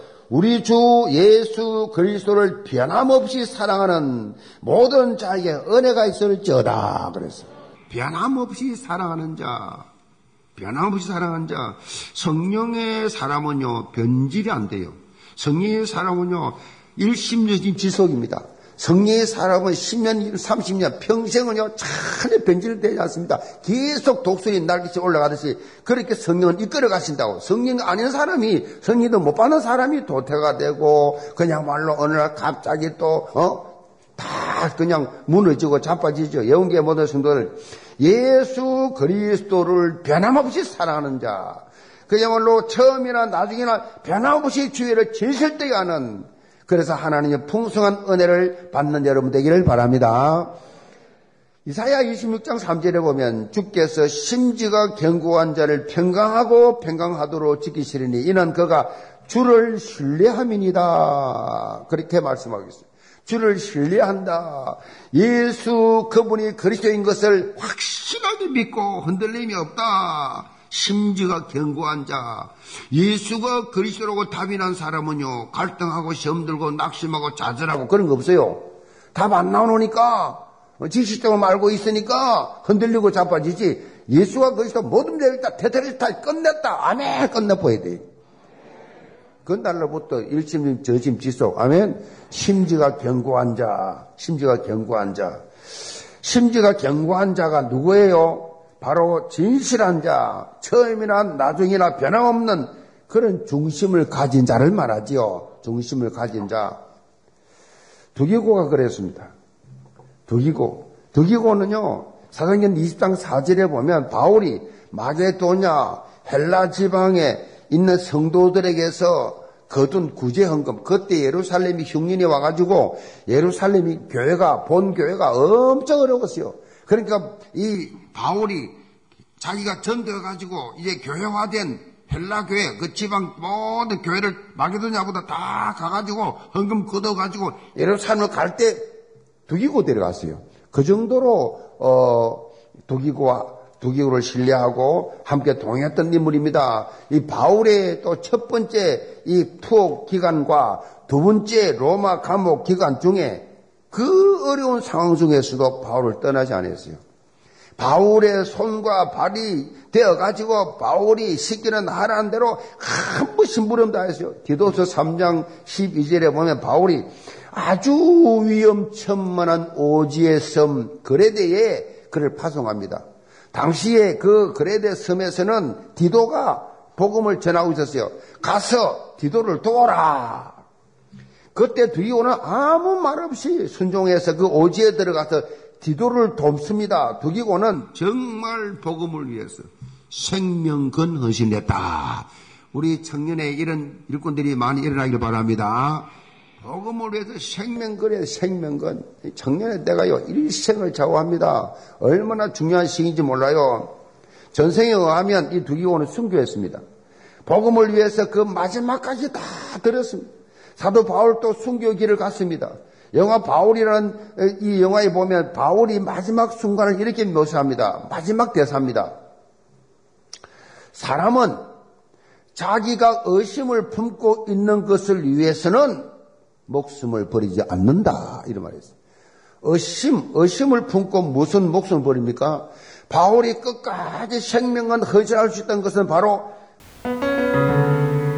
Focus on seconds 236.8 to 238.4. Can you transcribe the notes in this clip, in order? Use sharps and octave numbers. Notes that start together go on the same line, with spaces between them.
B3
C#4
B3
C#3
D3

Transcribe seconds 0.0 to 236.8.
우리 주 예수 그리스도를 변함없이 사랑하는 모든 자에게 은혜가 있을지어다 그랬어. 변함없이 사랑하는 자, 변함없이 사랑하는 자, 성령의 사람은요 변질이 안 돼요. 성령의 사람은요 일심여진 지속입니다. 성령의 사람은 10년, 30년, 평생은요, 전혀 변질되지 않습니다. 계속 독수리 날개치 올라가듯이 그렇게 성령을 이끌어 가신다고. 성령 아닌 사람이, 성령도 못 받는 사람이 도태가 되고, 그냥 말로 어느 날 갑자기 또, 어? 다 그냥 무너지고 자빠지죠. 영계 모든 성도를 예수 그리스도를 변함없이 사랑하는 자. 그야말로 처음이나 나중이나 변함없이 주의를 질실되게 하는 그래서 하나님의 풍성한 은혜를 받는 여러분 되기를 바랍니다. 이사야 26장 3절에 보면 주께서 심지가 견고한 자를 평강하고 평강하도록 지키시리니 이는 그가 주를 신뢰함이니다. 그렇게 있어요. 주를 신뢰한다. 예수 그분이 그리스도인 것을 확실하게 믿고 흔들림이 없다. 심지가 견고한 자, 예수가 그리스도라고 답이 난 사람은요, 갈등하고 시험 들고 낙심하고 좌절하고 그런 거 없어요. 답 안 나오니까, 지식적으로 알고 있으니까 흔들리고 자빠지지, 예수가 그리스도 모든 데를 다 테테리스타 끝냈다. 아멘! 끝내버야 돼. 그날로부터 일심, 저심, 지속. 아멘? 심지가 견고한 자, 심지가 견고한 자. 심지가 견고한 자가 누구예요? 바로 진실한 자, 처음이나 나중이나 변함없는 그런 중심을 가진 자를 말하지요. 중심을 가진 자. 두기고가 그랬습니다. 두기고. 두기고는요, 사도행전 20장 4절에 보면 바울이 마게도냐, 헬라 지방에 있는 성도들에게서 거둔 구제 헌금. 그때 예루살렘이 흉년이 와가지고 예루살렘이 교회가 본 교회가 엄청 어려웠어요. 그러니까 이 바울이 자기가 전되어 가지고 이제 교회화된 헬라 교회 그 지방 모든 교회를 마게도냐보다 다 가가지고 헌금 걷어가지고 예루살렘을 갈 때 두기고 데려갔어요. 그 정도로 어 두기고와 두기고를 신뢰하고 함께 동행했던 인물입니다. 이 바울의 또 첫 번째 이 투옥 기간과 두 번째 로마 감옥 기간 중에 그 어려운 상황 중에서도 바울을 떠나지 않았어요. 바울의 손과 발이 되어가지고 바울이 시키는 하라는 대로 한 번씩 물음 다 했어요. 디도서 3장 12절에 보면 바울이 아주 위험천만한 오지의 섬 그레데에 그를 파송합니다. 당시에 그 그레데 섬에서는 디도가 복음을 전하고 있었어요. 가서 디도를 도와라. 그때 두이오는 아무 말 없이 순종해서 그 오지에 들어가서 디도를 돕습니다. 두기고는 정말 복음을 위해서 생명건 헌신했다. 우리 청년의 이런 일꾼들이 많이 일어나길 바랍니다. 복음을 위해서 생명건에 생명건. 청년의 때가요, 일생을 좌우합니다. 얼마나 중요한 시기인지 몰라요. 전생에 의하면 이 두기고는 순교했습니다. 복음을 위해서 그 마지막까지 다 들었습니다. 사도 바울도 순교 길을 갔습니다. 영화 바울이라는 이 영화에 보면 바울이 마지막 순간을 이렇게 묘사합니다. 마지막 대사입니다. 사람은 자기가 의심을 품고 있는 것을 위해서는 목숨을 버리지 않는다. 이런 말이었어요. 의심, 의심을 품고 무슨 목숨을 버립니까? 바울이 끝까지 생명은 허전할 수 있다는 것은 바로